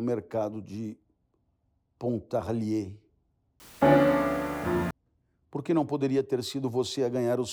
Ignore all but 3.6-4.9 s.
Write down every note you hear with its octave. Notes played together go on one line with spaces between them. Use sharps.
D2 D3 F3 B3 C#4 D4
F#1 F2 F3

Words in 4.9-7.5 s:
Por que não poderia ter sido você a ganhar os